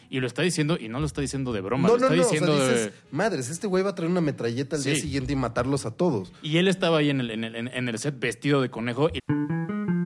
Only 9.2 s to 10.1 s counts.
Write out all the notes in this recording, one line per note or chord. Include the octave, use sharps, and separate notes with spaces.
D3
E3
G#3
F3